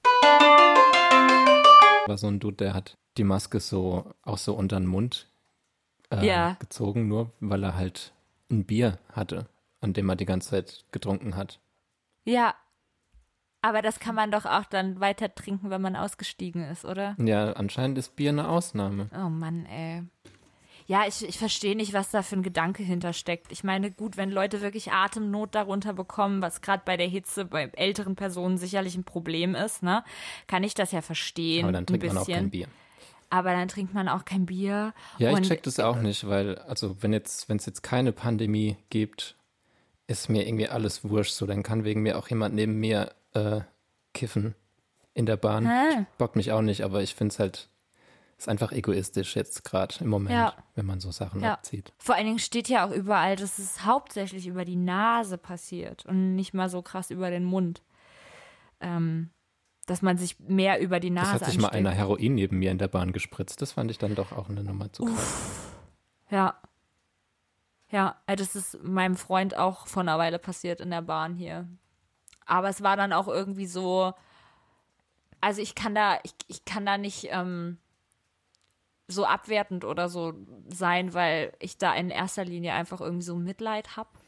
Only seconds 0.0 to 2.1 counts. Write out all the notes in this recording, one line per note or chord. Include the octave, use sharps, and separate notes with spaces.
B4
D4
D4
F4
C5
F4
C4
C5
D5
D5
G#4